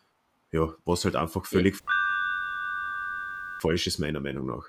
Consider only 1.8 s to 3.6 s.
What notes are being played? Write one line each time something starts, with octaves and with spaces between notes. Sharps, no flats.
D6 F#6 G6